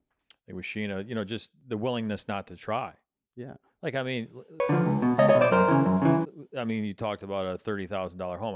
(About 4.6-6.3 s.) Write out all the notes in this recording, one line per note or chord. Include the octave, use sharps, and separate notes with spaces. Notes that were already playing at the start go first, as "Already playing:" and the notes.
Already playing: B4 C#5
D3 F3
C#2
B2
C#2 C#5 D#5
C#5 D#5
B2
C5 D5
F#2 A#4 C5
C#3 E3
F#2
C#3 E3